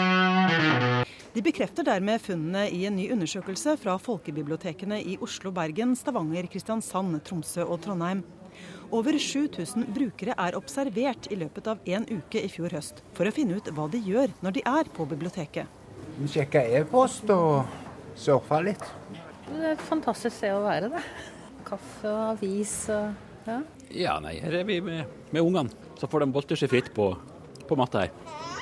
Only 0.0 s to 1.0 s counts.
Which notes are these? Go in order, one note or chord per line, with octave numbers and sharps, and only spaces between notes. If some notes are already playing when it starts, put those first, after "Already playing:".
Already playing: F#3
E3
D#3
B2
B2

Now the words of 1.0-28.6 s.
De bekrefter dermed funnene i en ny undersøkelse fra folkebibliotekene i Oslo, Bergen, Stavanger, Kristiansand, Tromsø og Trondheim. Over 7000 brukere er observert i løpet av en uke i fjor høst, for å finne ut hva de gjør når de er på biblioteket. Vi sjekker e-post og surfer litt. Det er et fantastisk sted å være, det kaffe og avis og ja. Ja, nei, her er vi med, med ungene. Så får de bolte seg fritt på, på matta her.